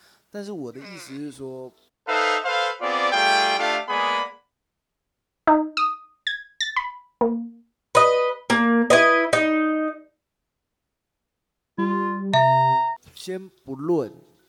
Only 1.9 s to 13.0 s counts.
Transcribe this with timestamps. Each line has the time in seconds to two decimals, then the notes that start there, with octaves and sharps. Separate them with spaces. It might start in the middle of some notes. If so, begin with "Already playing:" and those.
2.08 D#4 A4 B4 C5 E5 F5
2.45 A4 B4 C5 F5
2.81 B3 C4 F4 G#4 D5
3.12 G3 A3 F4 G#4 G5
3.58 A3 D4 F4 G4 A4 F5
3.89 G#3 A#3 B3 G#4 D5 B5
5.47 D#4
5.77 D#6
6.27 G#6
6.61 A6
6.76 B5
7.21 A#3
7.95 B4 D#5
8.50 A#3
8.90 E4 B4 D#5
9.33 D#4
11.78 G3 F4
12.34 C3 E5 A#5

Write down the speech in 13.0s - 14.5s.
先不论